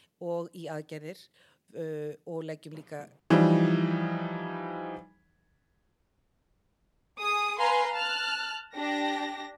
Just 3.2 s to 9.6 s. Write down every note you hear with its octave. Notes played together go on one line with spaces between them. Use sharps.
E3 F3 G3 D#4
G#4 D#6
B4 F5 G#5 A#5 C6
A5 F6 F#6
D4 G4 A#6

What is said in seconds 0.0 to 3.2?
og í aðgerðir uh, og leggjum líka